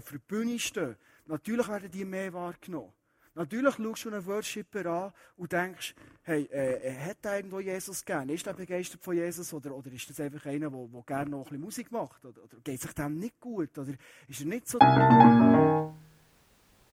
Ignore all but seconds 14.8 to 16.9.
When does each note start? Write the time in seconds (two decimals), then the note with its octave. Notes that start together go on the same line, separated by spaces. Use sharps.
14.81 C2 G#5
14.96 C2 A5
15.10 A#2 A5
15.20 A#2 G#5
15.39 F#2
15.54 D#3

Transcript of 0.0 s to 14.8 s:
auf der Bühne stehen, natürlich werden die mehr wahrgenommen. Natürlich schaust du einen Worshipper an und denkst, hey, äh, hat er irgendwo Jesus gern? Ist er begeistert von Jesus? Oder, oder ist das einfach einer, der, der gerne noch ein bisschen Musik macht? Oder, oder geht sich dem nicht gut? Oder ist er nicht so